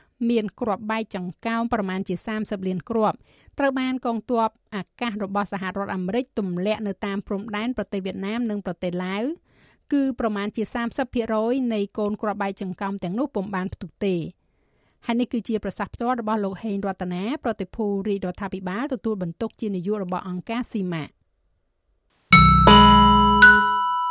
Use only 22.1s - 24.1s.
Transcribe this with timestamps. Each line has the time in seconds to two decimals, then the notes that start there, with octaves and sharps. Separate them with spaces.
22.33 B1 D#3 F#3 E6 C#7
22.67 G#3 B5 F#7
23.42 F#6